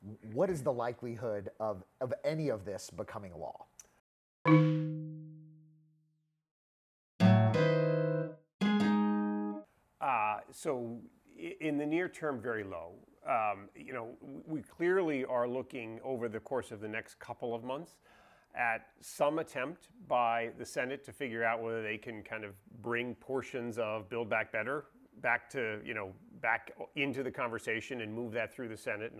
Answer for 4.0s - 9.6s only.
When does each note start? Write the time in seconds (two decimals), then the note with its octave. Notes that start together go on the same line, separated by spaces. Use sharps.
4.46 D#3 D#4
7.20 A2 F#3
7.54 D#3 E4 B4 C5 D#5
8.61 G#3 G#4
8.80 G#3 D#4